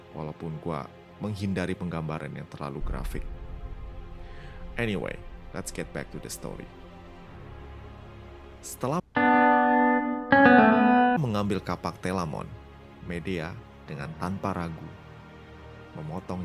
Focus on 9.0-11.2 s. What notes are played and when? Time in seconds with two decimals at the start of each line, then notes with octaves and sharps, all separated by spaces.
9.16 B3 D4
10.32 C#4
10.45 B3
10.58 A3
10.72 B3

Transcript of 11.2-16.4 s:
mengambil kapak Telamon, Medea dengan tanpa ragu memotong